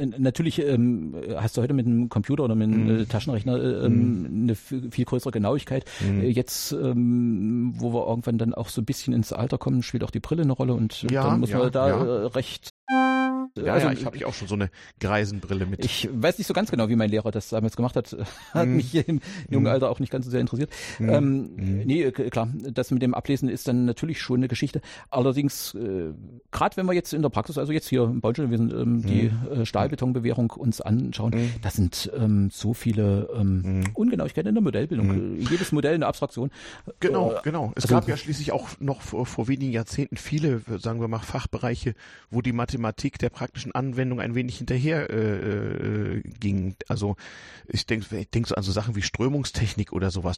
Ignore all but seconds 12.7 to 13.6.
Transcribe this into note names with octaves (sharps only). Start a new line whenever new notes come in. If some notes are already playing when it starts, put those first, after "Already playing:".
C4 G5